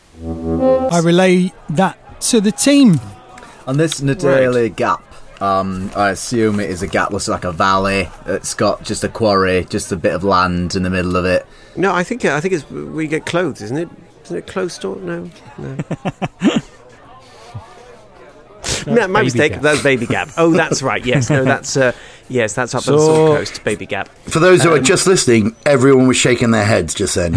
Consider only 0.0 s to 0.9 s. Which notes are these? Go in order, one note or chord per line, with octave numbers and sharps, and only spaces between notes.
E2
E2
C4